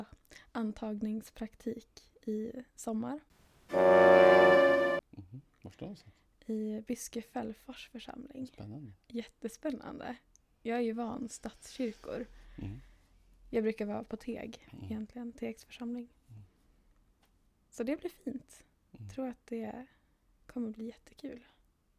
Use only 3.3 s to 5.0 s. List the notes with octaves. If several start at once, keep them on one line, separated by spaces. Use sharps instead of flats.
F#2 F4 C#5 D5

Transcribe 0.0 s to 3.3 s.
antagningspraktik i sommar.